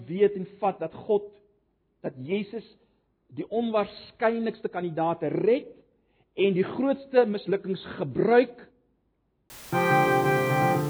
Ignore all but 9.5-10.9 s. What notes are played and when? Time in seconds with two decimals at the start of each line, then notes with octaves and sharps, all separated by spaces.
9.72 F3 G4 C5 G5
9.90 D3
10.06 C3
10.23 D3 G4 C5 G5
10.36 C3
10.49 D3
10.62 F3
10.74 D3